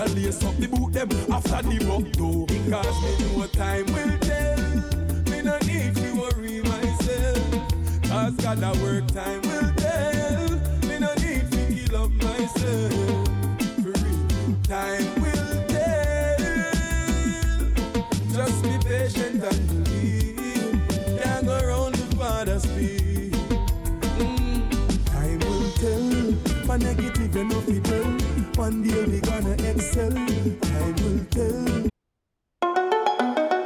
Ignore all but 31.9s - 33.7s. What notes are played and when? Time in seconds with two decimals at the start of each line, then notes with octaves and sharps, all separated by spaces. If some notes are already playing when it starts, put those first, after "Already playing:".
32.62 F4
32.76 F#4
32.92 A4
33.06 G#5
33.19 B3
33.37 D#4
33.51 F#4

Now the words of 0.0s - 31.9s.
a lace up the boot them after the buck though. Because me know time will tell. Me no need to worry myself. Cause God a work time will tell. Me no need to kill up myself. For real, time will tell. Just be Tell, negative enough it. One day we gonna excel. Time will tell.